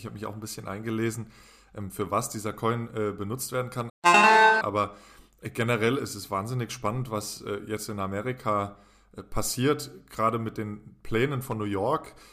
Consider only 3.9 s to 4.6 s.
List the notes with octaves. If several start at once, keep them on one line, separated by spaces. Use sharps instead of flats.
F3
G#3
A3